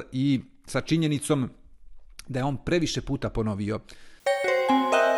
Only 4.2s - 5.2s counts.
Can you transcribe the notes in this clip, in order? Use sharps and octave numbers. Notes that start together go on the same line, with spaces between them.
C#5 G5 A#6 C#7
F#4 C5
C4 G#5
A#4 D#5 E5 G5 F#6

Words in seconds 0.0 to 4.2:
i sa činjenicom da je on previše puta ponovio